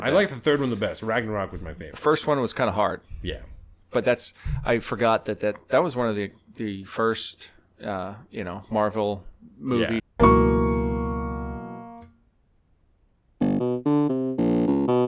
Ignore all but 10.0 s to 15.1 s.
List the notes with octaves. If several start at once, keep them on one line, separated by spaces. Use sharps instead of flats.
C#2 B2 E3 F#3 A3 A#3 C#6
G1
B2
D3
C3
A#1
C#2
B2